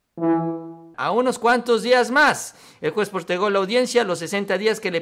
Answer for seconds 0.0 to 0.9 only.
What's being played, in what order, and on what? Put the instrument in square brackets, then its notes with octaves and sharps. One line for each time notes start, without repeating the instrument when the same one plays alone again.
[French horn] E3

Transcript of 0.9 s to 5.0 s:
A unos cuantos días más, el juez postergó la audiencia los 60 días que le